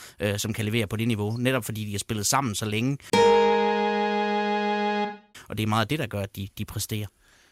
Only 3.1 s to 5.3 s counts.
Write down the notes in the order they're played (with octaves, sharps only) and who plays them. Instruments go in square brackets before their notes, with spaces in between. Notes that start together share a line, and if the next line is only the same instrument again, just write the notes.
[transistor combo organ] G#3 [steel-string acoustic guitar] A#4